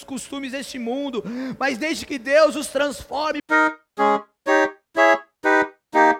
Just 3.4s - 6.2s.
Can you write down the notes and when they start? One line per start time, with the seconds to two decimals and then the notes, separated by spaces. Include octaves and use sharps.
3.50 D#4 A#4 D#5
3.98 G#3 C#4 G#4
4.47 D#4 G4 C#5
4.96 E4 G#4 C#5 E5
5.44 D#4 G4 B4
5.94 A#3 D#4 G4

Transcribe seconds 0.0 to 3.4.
costumes deste mundo, mas deixe que Deus os transforme